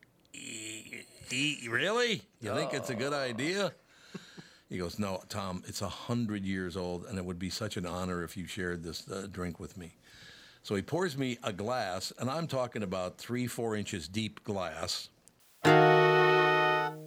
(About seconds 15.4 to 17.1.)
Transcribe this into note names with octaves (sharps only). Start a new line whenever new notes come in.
D#3 F#4 A4 D#5 F5 F#5 A#5